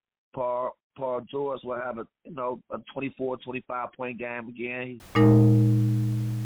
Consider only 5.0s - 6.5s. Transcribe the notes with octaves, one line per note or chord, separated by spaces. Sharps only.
A#2 G#3 D#4 A#4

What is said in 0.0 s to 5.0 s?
Paul Paul George will have a you know a 24, 25 point game again.